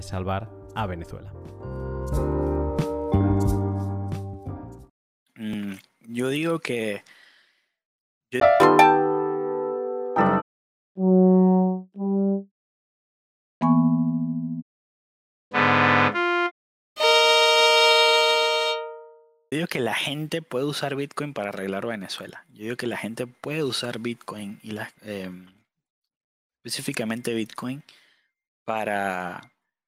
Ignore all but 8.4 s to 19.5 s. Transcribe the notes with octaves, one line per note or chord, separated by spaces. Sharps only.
D5 E5 F5
D#3 G3 B3 F4 G4 A4 C6
G5 A5
F#1 G3 D#4 A4 D5 G5
F#3
G3
E3 A#3 B3 G#5 C#6
G#2 D3 B3
F4
A#4 D#5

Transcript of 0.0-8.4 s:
salvar a Venezuela. Mm, yo digo que yo